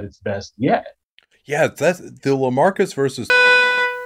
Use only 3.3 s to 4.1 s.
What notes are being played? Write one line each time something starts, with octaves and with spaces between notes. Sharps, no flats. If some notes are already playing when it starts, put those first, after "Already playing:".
Already playing: B4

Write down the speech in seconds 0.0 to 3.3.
its best yet. Yeah, that's the Lamarcus versus